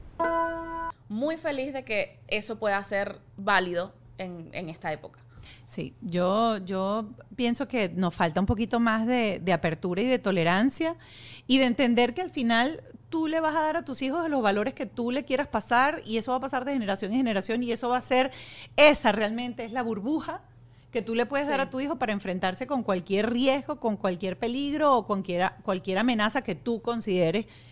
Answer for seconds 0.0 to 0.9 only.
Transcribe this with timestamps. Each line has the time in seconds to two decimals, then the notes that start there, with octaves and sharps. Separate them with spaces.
0.19 E4 B4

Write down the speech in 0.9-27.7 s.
muy feliz de que eso pueda ser válido en, en esta época. Sí, yo, yo pienso que nos falta un poquito más de, apertura y de tolerancia y de entender que al final tú le vas a dar a tus hijos los valores que tú le quieras pasar y eso va a pasar de generación en generación y eso va a ser, esa realmente es la burbuja que tú le puedes dar a tu hijo para enfrentarse con cualquier riesgo, con cualquier peligro o con cualquier, cualquier amenaza que tú consideres